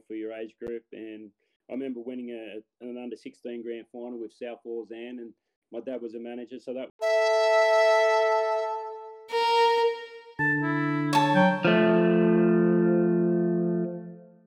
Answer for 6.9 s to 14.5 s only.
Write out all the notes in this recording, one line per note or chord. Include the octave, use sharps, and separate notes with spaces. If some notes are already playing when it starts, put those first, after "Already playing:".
A4 E5
A#4
D3 A5
E4
C#5 A5
F#3 G5
F3 A3